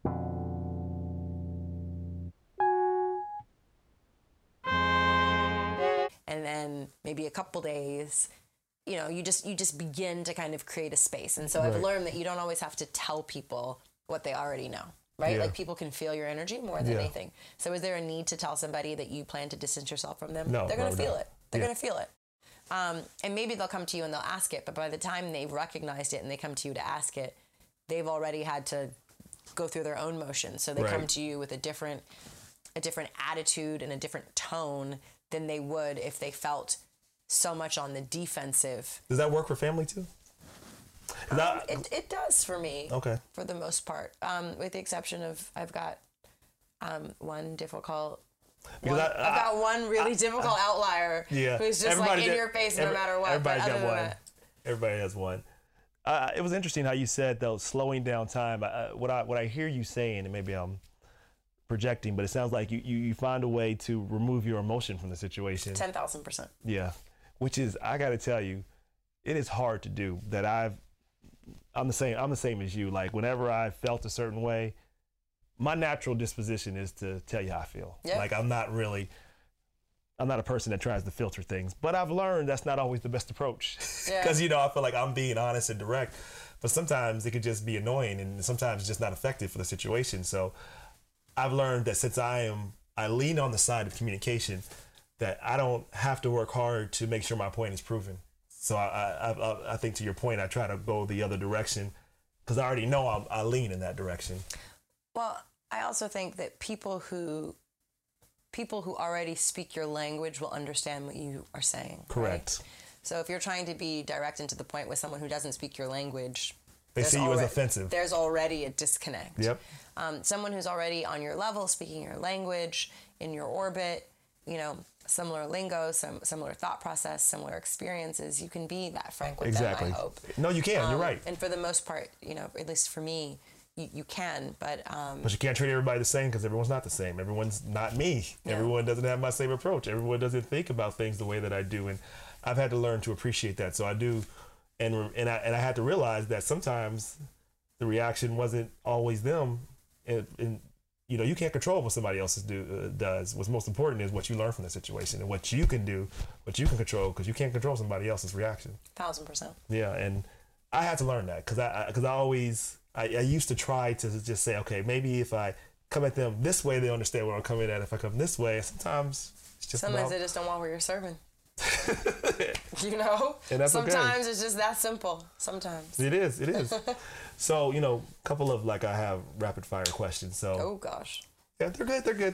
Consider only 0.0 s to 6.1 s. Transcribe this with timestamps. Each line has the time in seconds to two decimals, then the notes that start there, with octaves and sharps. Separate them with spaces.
0.05 F2 B2 D3
2.60 F#4 G#5
4.66 F2 G#3 C5
5.77 F#4 G#4 C#5